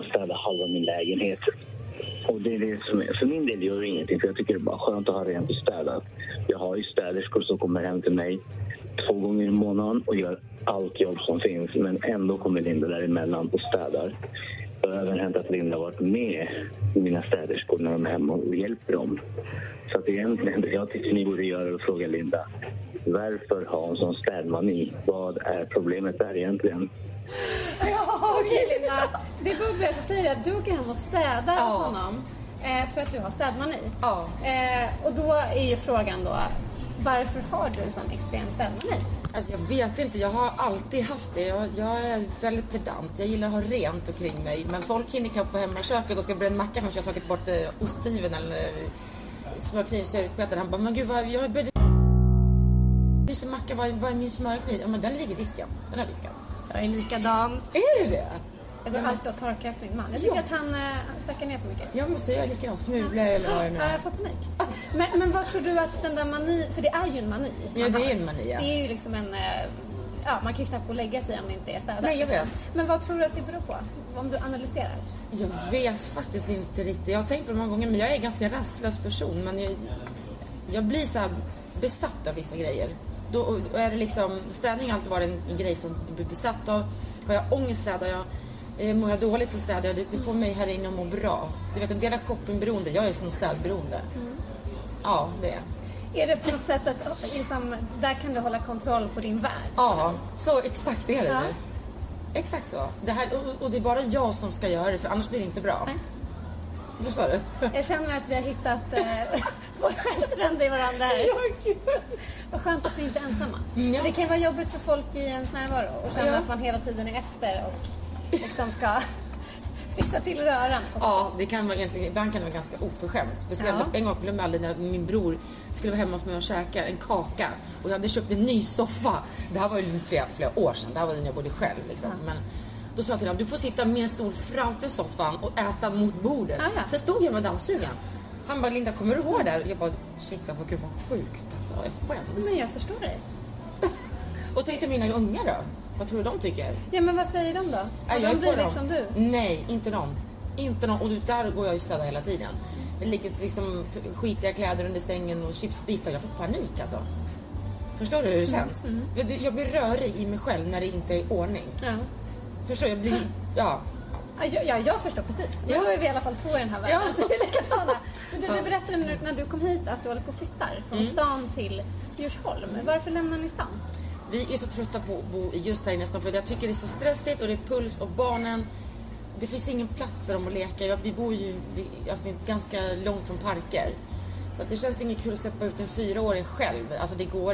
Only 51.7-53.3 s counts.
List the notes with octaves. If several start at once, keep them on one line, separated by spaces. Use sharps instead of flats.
B1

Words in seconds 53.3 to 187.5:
nyss macka, vad, vad är min smörkniv? Ja men den ligger i disken. Den har diskat. Jag är likadan. Är det det? Jag går alltid och torkar efter min man. Jag tycker Ja. att han, eh, han stackar ner för mycket. Ja men så är jag. Smulor eller vad det nu Ja, är. jag får panik. Men, men vad tror du att den där mani, för det är ju en mani. Ja, det är en mani, ja. Det är ju liksom en, eh, ja man kan ju knappt gå och lägga sig om det inte är städat. Nej, jag vet. Men vad tror du att det beror på? Om du analyserar? Jag vet faktiskt inte riktigt. Jag har tänkt på det många gånger men jag är en ganska rastlös person. Men jag, jag blir så besatt av vissa grejer. Då och är det liksom, städning har alltid varit en, en grej som jag blir besatt av. Har jag ångest städar jag. Eh, mår jag dåligt så städar jag. Det, det får mig här inne att må bra. Du vet en del är shoppingberoende. Jag är som städberoende. Ja, det är Är det på något sätt att liksom, där kan du hålla kontroll på din värld? Ja, så exakt är det Ja. nu. Exakt så. Det här, och, och det är bara jag som ska göra det för annars blir det inte bra. Nej. Förstår du? Jag känner att vi har hittat eh, vår själsfrände i varandra här. Vad skönt att vi inte är ensamma. Mm, ja. Det kan vara jobbigt för folk i ens närvaro och känna Ja. att man hela tiden är efter och liksom ska fixa till röran. Ja, det kan vara egentligen, ibland kan det vara ganska oförskämt. Speciellt Ja. en gång jag aldrig när min bror skulle vara hemma hos mig och käka en kaka. Och jag hade köpt en ny soffa. Det här var ju flera, flera år sedan. Det här var när jag bodde själv. Liksom. Men då sa jag till honom, du får sitta med en stol framför soffan och äta mot bordet. Ah, ja. Så stod jag med dammsugaren. Han bara, Linda kommer du ihåg det här? Jag bara, shit vad gud vad sjukt alltså. Jag skäms. Men jag förstår dig. Och tänkte mina ungar då? Vad tror du de tycker? Ja men vad säger de då? Jag de är på blivit dem. som du? Nej, inte de. Inte de. Och där går jag ju städa hela tiden. Det ligger liksom skitiga kläder under sängen och chipsbitar. Jag får panik alltså. Förstår du hur det känns? Jag, jag blir rörig i mig själv när det inte är i ordning. Ja. Förstår du? Jag blir... Ja. Ja, jag, ja, jag förstår precis. Ja. då är vi i alla fall två i den här världen. Ja. Så vi är likadana. Men du, du berättade när, när du kom hit att du håller på och flyttar från Mm. stan till Djursholm. Varför lämnar ni stan? Vi är så trötta på att bo i just här i stan för jag tycker det är så stressigt och det är puls och barnen det finns ingen plats för dem att leka. Vi bor ju alltså, ganska långt från parker. Så det känns inget kul att släppa ut en fyraåring själv. Alltså det går